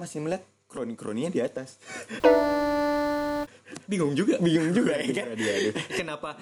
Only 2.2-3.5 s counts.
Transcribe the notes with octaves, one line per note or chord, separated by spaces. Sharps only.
D4 D#4 B4 E5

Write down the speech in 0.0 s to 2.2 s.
masih melihat kroni-kroninya di atas